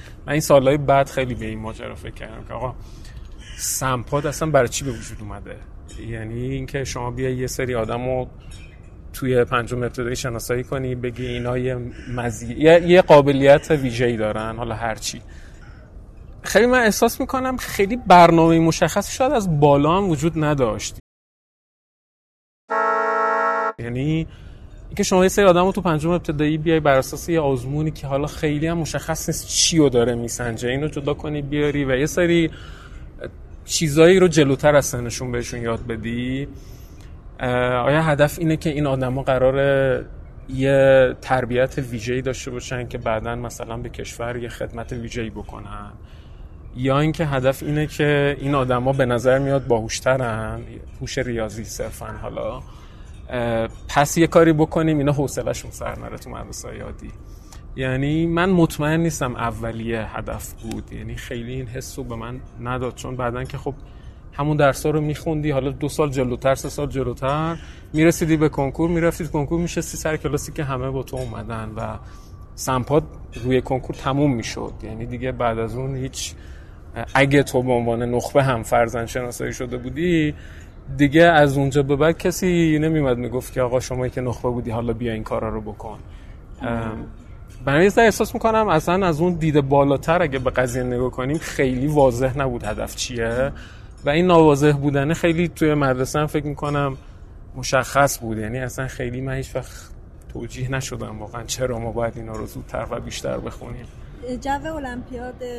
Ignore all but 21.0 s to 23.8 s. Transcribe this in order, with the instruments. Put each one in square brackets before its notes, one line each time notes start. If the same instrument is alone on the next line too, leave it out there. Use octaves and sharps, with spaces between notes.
[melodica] A3 C#4 A4 A#4